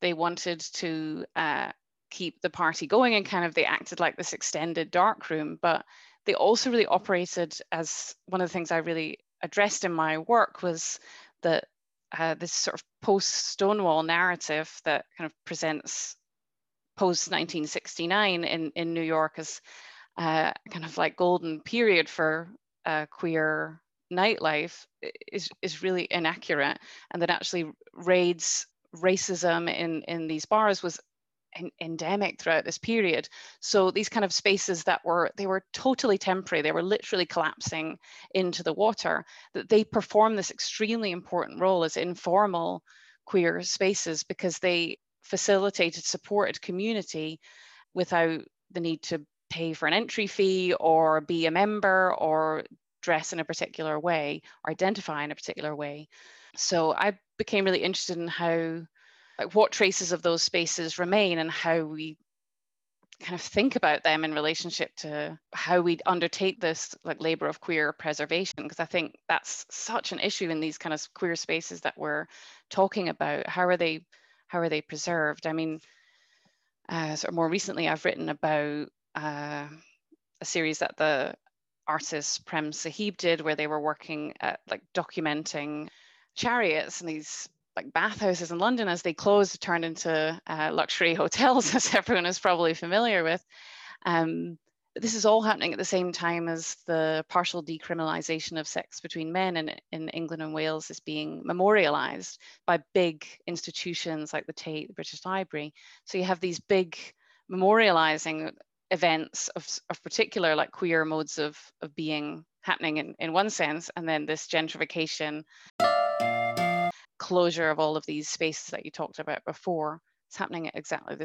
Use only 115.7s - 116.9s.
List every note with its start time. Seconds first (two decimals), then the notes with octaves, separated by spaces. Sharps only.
115.80 D5 E5 F5
116.20 A#2 F5
116.57 F3 F5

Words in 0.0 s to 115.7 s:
they wanted to uh, keep the party going and kind of they acted like this extended dark room. But they also really operated as one of the things I really addressed in my work was that uh, this sort of post Stonewall narrative that kind of presents post 1969 in, in New York as uh, kind of like golden period for uh, queer nightlife is, is really inaccurate and that actually raids racism in, in these bars was en- endemic throughout this period. So these kind of spaces that were they were totally temporary, they were literally collapsing into the water. That they perform this extremely important role as informal queer spaces because they facilitated, supported community without the need to pay for an entry fee or be a member or dress in a particular way or identify in a particular way. So I became really interested in how like what traces of those spaces remain and how we kind of think about them in relationship to how we undertake this like labor of queer preservation. Because i think that's such an issue in these kind of queer spaces that we're talking about. How are they how are they preserved? I mean uh, sort of more recently i've written about uh, a series that the artist prem sahib did where they were working at like documenting chariots and these like bathhouses in London as they closed turned into uh, luxury hotels, as everyone is probably familiar with. Um, this is all happening at the same time as the partial decriminalisation of sex between men in, in England and Wales is being memorialised by big institutions like the Tate, the British Library. So you have these big memorialising events of, of particular like queer modes of, of being happening in, in one sense, and then this gentrification